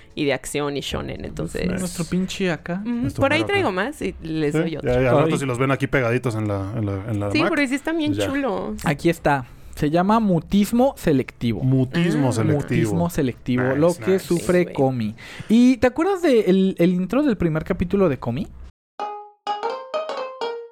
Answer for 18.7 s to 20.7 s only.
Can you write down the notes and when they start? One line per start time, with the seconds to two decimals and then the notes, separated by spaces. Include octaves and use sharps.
19.00 G#4
19.47 G#4
19.63 A#4
19.70 C5
19.94 D#5
20.09 C#5
20.17 C5
20.41 A#4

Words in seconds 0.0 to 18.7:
y de acción y shonen, entonces... Nuestro pinche acá. Nuestro Por ahí acá. traigo más y les Sí, doy ya, otro. ya, al rato si los ven aquí pegaditos en la, en la, en la Sí, Mac. porque sí están bien Ya. chulos. Aquí está. Se llama mutismo selectivo. Mutismo Ah. selectivo. Mutismo selectivo, Nice, lo que nice. sufre. Comi. ¿Y te acuerdas del el intro del primer capítulo de Comi?